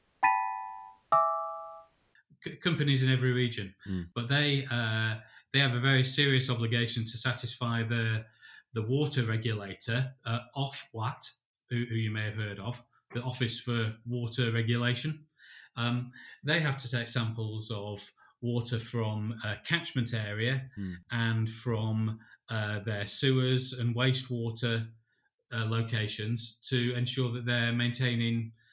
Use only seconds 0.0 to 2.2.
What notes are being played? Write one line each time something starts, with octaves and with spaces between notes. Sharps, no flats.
G5 A5 B5 A6 B6 D#7
E5 G#5 D6 E6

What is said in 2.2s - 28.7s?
c- companies in every region. Mm. But they uh, they have a very serious obligation to satisfy the the water regulator, uh, Ofwat, who, who, you may have heard of, the Office for Water Regulation. Um, they have to take samples of water from a catchment area mm. and from uh, their sewers and wastewater uh, locations to ensure that they're maintaining